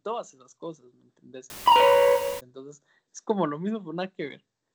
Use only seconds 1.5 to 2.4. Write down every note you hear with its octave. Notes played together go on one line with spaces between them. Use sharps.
B4 C#5 A#5 B5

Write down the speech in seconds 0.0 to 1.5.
todas esas cosas, ¿me entendés?